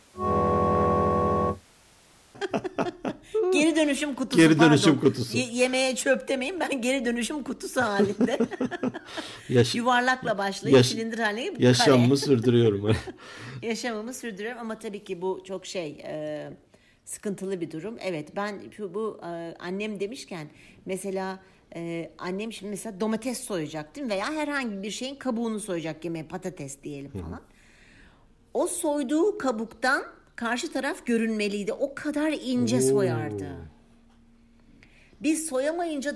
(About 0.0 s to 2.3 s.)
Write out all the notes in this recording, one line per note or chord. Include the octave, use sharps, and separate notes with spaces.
E2 G2 G#3 F#4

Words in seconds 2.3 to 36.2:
Geri dönüşüm kutusu Geri dönüşüm pardon. kutusu. Ye- yemeğe çöp demeyin ben geri dönüşüm kutusu halinde. Yaş- Yuvarlakla başlayıp Yaş- silindir haline gelip yaşamımı sürdürüyorum. kare. Yaşamımı sürdürüyorum ama tabii ki bu çok şey e, sıkıntılı bir durum. Evet ben şu bu e, annem demişken mesela e, annem şimdi mesela domates soyacak değil mi? Veya herhangi bir şeyin kabuğunu soyacak yemeğe patates diyelim falan. O soyduğu kabuktan karşı taraf görünmeliydi. O kadar ince soyardı. Biz soyamayınca